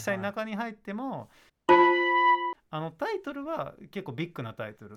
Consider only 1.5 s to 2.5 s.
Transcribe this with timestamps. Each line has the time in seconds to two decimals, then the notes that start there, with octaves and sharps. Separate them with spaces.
1.69 F4 C5 A5 B5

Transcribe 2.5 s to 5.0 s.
あのタイトルは結構ビッグなタイトル。